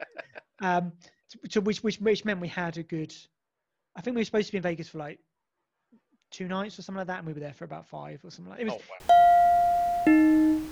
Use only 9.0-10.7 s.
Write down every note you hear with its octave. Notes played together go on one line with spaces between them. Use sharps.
F5
D#4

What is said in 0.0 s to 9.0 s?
um, so which, which, which meant we had a good, I think we were supposed to be in Vegas for like two nights or something like that. And we were there for about five or something like It was, Oh, wow.